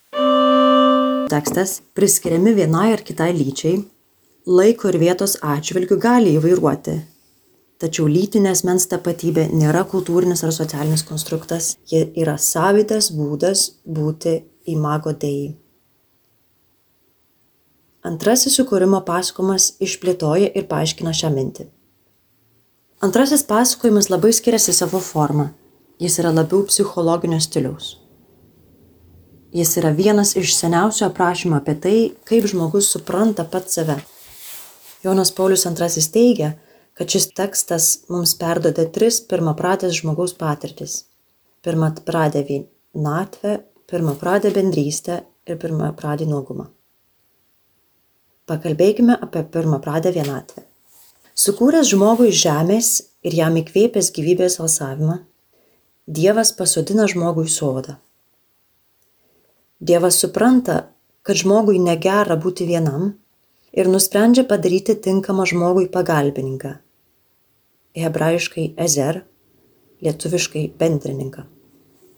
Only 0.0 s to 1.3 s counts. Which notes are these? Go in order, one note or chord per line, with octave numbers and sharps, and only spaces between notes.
C4 D5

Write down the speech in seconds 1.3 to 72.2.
tekstas, priskiriami vienai ar kitai lyčiai, laiko ir vietos atžvilgių gali įvairuoti. Tačiau lytinės mens tapatybė nėra kultūrinis ar socialinis konstruktas, ji yra savitas būdas būti imago dėjai. Antrasis sukūrimo pasakojimas išplėtoja ir paaiškina šią mintį. Antrasis pasakojimas labai skiriasi savo formą. Jis yra labiau psichologinio stiliaus. Jis yra vienas iš seniausių aprašymų apie tai, kaip žmogus supranta pats save. Jonas Paulius II teigia, kad šis tekstas mums perdoda tris pirmapradės žmogaus patirtis. Pirmapradė vienatvę, pirmapradė bendrystę ir pirmapradį nuogumą. Pakalbėkime apie pirmapradę vienatvę. Sukūręs žmogų iš žemės ir jam įkvėpęs gyvybės alsavimą, Dievas pasodina žmogų į sodą. Dievas supranta, kad žmogui negera būti vienam ir nusprendžia padaryti tinkamą žmogui pagalbininką. Hebrajiškai ezer, lietuviškai bendrininką.